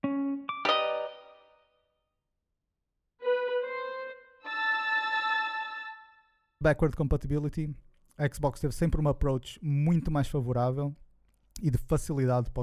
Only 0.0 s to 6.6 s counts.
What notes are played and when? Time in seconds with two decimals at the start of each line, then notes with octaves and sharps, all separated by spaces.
0.04 C#4
0.49 D6
0.65 G4 B4 D5 D#5 A#5
3.22 B4
3.63 C5
4.45 A5 E6 A6